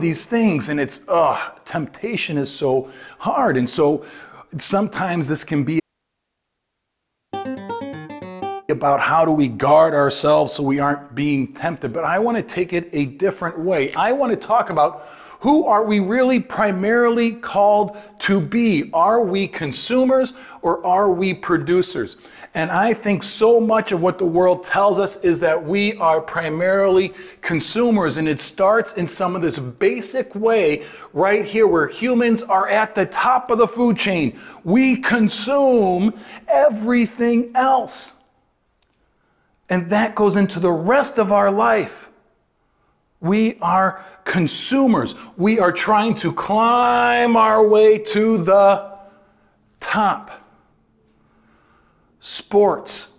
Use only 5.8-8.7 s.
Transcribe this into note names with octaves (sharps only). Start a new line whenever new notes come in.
G4
C4
G3
A#4
C#4
D#3
D4
F#3
G4